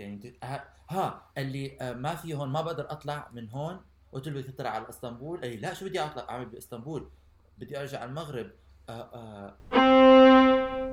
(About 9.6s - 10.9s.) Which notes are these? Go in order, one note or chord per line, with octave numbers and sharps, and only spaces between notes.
C4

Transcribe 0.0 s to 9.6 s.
يعني ها, قال لي آه، ما في هون ما بقدر أطلع من هون. قلت له تطلع على إسطنبول. قال لي لا شو بدي أطلع؟ أعمل بإسطنبول. بدي أرجع على المغرب. آه آه